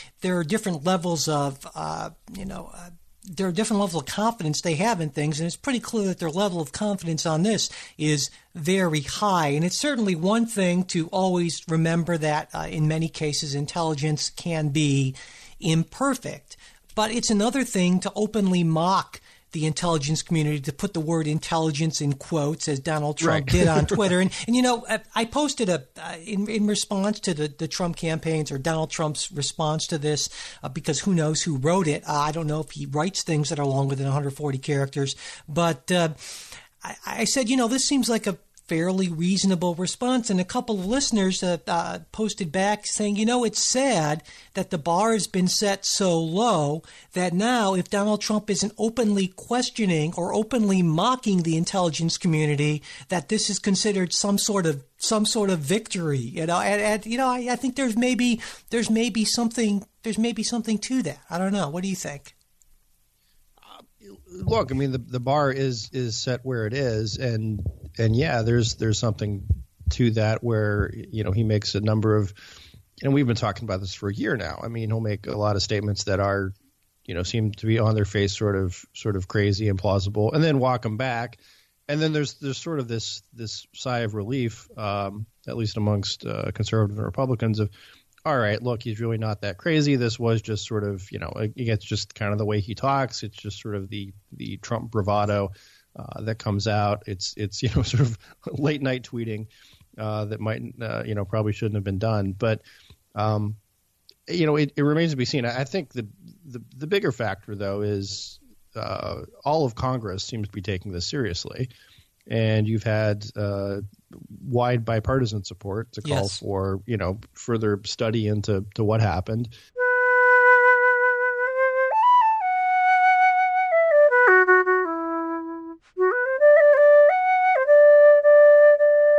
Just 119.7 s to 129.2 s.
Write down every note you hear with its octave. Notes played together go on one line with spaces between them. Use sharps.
B4
C5
A5
B5
A5
F#5
E5
D5
B4
F#4
F#4
F#4
E4
F#4
B4
C5
D5
E5
D5
C5
D5
F#5
C5
D5
D5
D5